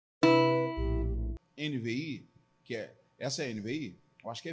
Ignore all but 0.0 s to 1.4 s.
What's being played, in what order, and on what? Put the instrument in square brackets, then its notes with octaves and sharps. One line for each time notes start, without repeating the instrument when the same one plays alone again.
[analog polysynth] C3 [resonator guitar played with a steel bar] E4 [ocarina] B4
[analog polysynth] A#1 A2 [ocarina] G4